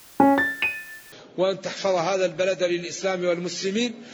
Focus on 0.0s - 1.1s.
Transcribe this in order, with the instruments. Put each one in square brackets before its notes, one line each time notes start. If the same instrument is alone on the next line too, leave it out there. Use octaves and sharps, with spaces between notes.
[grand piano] C#4
A6
D#7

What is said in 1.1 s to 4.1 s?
وأن تحفظ هذا البلد للإسلام والمسلمين